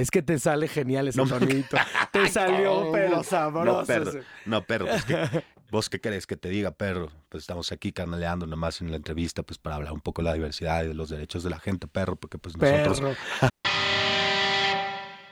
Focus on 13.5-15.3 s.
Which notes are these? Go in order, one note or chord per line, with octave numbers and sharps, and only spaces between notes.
G3 D#5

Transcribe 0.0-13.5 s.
Es que te sale genial ese No, tonito. Te salió, pero sabroso. No, perro, no, perro, pues, ¿qué- ¿vos qué querés que te diga, perro? Pues estamos aquí carnaleando nomás en la entrevista, pues para hablar un poco de la diversidad y de los derechos de la gente, perro, porque pues nosotros, Perro.